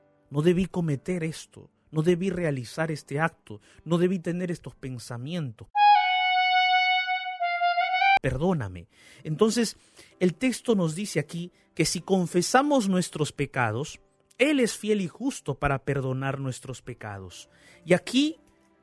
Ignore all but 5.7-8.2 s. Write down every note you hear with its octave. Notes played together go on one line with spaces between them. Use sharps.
G#5
F#5
F5
F5
F5
F#5
F#5
G5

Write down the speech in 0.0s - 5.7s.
No debí cometer esto. No debí realizar este acto. No debí tener estos pensamientos.